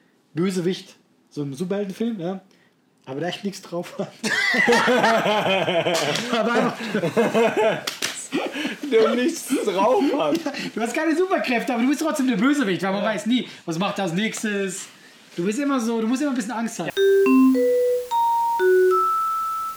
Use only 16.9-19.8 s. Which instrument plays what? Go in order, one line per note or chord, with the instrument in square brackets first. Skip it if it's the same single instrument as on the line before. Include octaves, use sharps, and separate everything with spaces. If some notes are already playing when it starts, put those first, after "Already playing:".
[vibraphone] G4
C4
B4
A#5
F#4
E6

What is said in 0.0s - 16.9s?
Bösewicht, so ein Superheldenfilm, ja. Aber da echt nichts drauf hat. aber einfach, Der nichts drauf hat. du hast keine Superkräfte, aber du bist trotzdem der Bösewicht, weil man weiß nie, was macht das nächstes. Du bist immer so, du musst immer ein bisschen Angst Die haben.